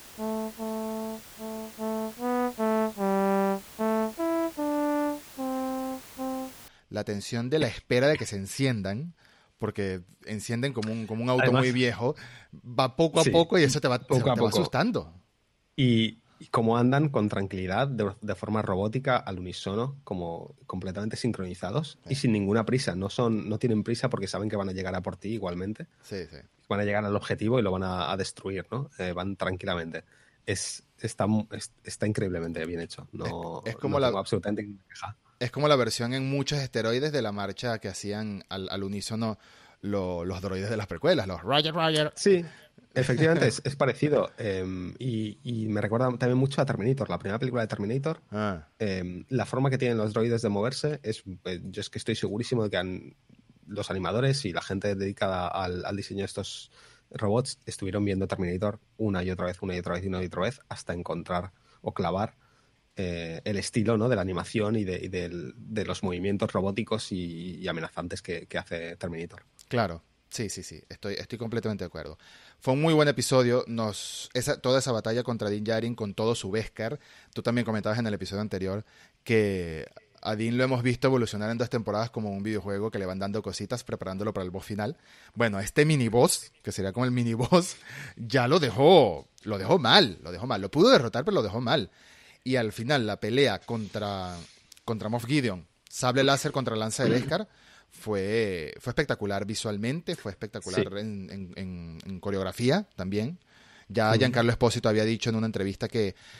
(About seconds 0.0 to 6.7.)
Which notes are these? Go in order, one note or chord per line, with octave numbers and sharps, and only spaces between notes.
A3
A3
A3
A3
B3
A3
G3
A3
E4
D4
C4
C4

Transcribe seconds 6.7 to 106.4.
la tensión de la espera de que se enciendan, porque encienden como un, como un auto muy viejo, va poco a poco y eso te va, poco a poco. asustando. Y, como andan con tranquilidad, de, forma robótica, al unísono, como completamente sincronizados y sin ninguna prisa. No, son, no tienen prisa porque saben que van a llegar a por ti igualmente. Sí, sí. Van a llegar al objetivo y lo van a, destruir, ¿no? Eh, van tranquilamente. Es, está, está increíblemente bien hecho. No, es, como la, absolutamente es como la versión en muchos esteroides de la marcha que hacían al, al unísono los droides de las precuelas, los Roger Roger. Sí, efectivamente es, parecido. Em, y, me recuerda también mucho a Terminator, la primera película de Terminator. Ah. Em, la forma que tienen los droides de moverse es. Eh, yo es que estoy segurísimo de que los animadores y la gente dedicada al, al, diseño de estos robots estuvieron viendo Terminator una y otra vez, una y otra vez y una y otra vez hasta encontrar o clavar eh, el estilo ¿no? de la animación y, de, los movimientos robóticos y, amenazantes que, hace Terminator. Claro, sí, sí, sí, estoy, estoy completamente de acuerdo. Fue un muy buen episodio, nos, esa, toda esa batalla contra Din Djarin con todo su Beskar. Tú también comentabas en el episodio anterior que a Dean lo hemos visto evolucionar en dos temporadas como un videojuego que le van dando cositas preparándolo para el boss final. Bueno, este mini boss, que sería como el mini boss, ya lo dejó, lo dejó mal, lo dejó mal. Lo pudo derrotar, pero lo dejó mal y al final la pelea contra, contra Moff Gideon, sable láser contra lanza de Beskar, fue, fue espectacular visualmente, fue espectacular en, coreografía también. Ya Giancarlo Espósito había dicho en una entrevista que